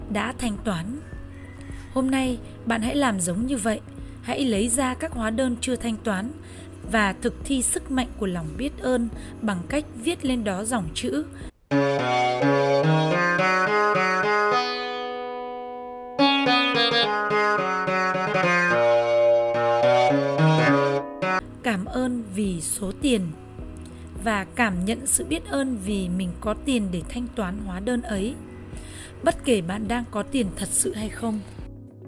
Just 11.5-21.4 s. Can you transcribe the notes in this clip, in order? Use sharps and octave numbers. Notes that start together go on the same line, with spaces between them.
C#3
B2
C#3
D#3
F3
F#3
G#3
F#3
G#3
B3
C#4
B3
A#3
A#3
G#3
G#3
F#3
F#3
F#3
G#3
F#3
F3
A#2
A#2
B2
C#3
D#3
B2
C#3
F#3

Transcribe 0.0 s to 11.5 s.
đã thanh toán. Hôm nay bạn hãy làm giống như vậy, hãy lấy ra các hóa đơn chưa thanh toán và thực thi sức mạnh của lòng biết ơn bằng cách viết lên đó dòng chữ